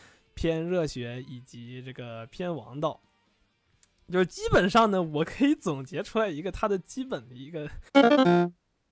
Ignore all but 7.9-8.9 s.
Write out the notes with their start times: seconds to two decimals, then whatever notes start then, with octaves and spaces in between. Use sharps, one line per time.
7.95 C#4
8.03 A#3
8.10 D4
8.18 C4
8.25 F3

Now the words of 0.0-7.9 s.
偏热血以及这个偏王道。就是基本上呢，我可以总结出来一个它的基本的一个